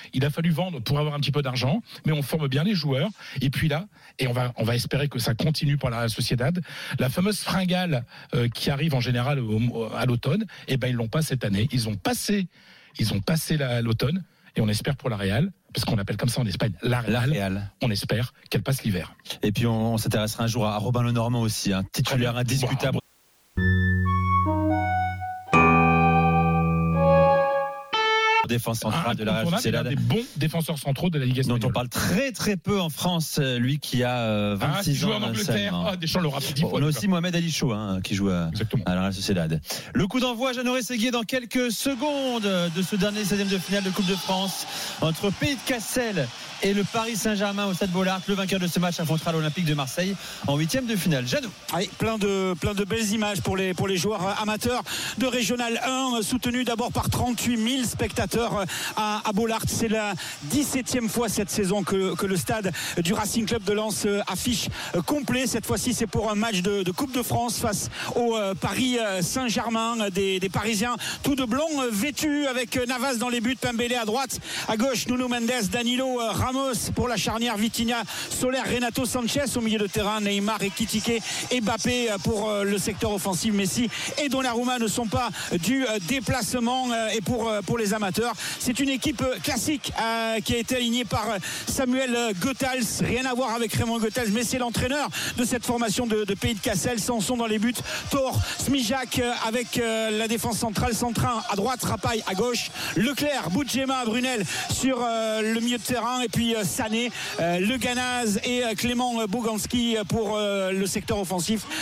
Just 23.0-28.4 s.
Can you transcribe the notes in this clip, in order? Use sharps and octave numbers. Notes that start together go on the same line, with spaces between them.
F#2 A6
C#6
D#4
F#5
E2 G5 D6 D7 D#7
C#5 G#5
A4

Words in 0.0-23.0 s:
Il a fallu vendre pour avoir un petit peu d'argent, mais on forme bien les joueurs. Et puis là, et on va on va espérer que ça continue pour la Sociedad. La fameuse fringale euh, qui arrive en général à l'automne, eh ben ils l'ont pas cette année. Ils ont passé, ils ont passé la- l'automne. Et on espère pour la Real, parce qu'on appelle comme ça en Espagne la Real, on espère qu'elle passe l'hiver. Et puis on, on s'intéressera un jour à Robin Lenormand aussi, un titulaire indiscutable Bon,